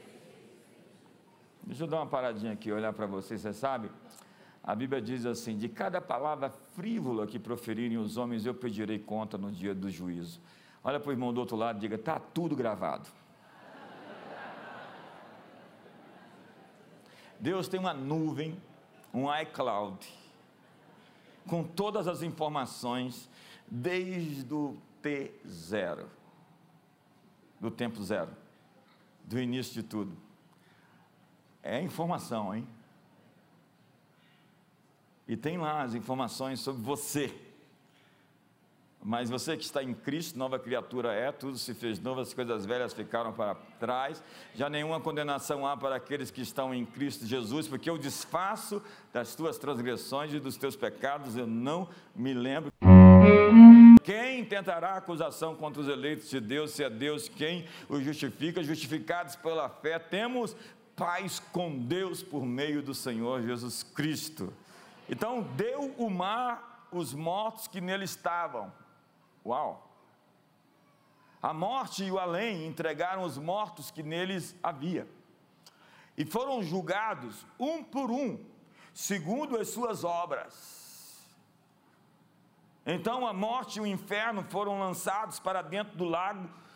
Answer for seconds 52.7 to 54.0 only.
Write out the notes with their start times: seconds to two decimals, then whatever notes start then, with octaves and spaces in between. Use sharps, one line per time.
52.84 F#2
53.23 G#3
53.52 A#3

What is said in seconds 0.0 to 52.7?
Deixa eu dar uma paradinha aqui, olhar para você, você sabe? A Bíblia diz assim: de cada palavra frívola que proferirem os homens, eu pedirei conta no dia do juízo. Olha para o irmão do outro lado e diga: está tudo gravado. Deus tem uma nuvem, um iCloud, com todas as informações, desde o T0, do tempo zero, do início de tudo. É informação, hein? E tem lá as informações sobre você. Mas você que está em Cristo, nova criatura é, tudo se fez novo, as coisas velhas ficaram para trás, já nenhuma condenação há para aqueles que estão em Cristo Jesus, porque eu desfaço das tuas transgressões e dos teus pecados, eu não me lembro.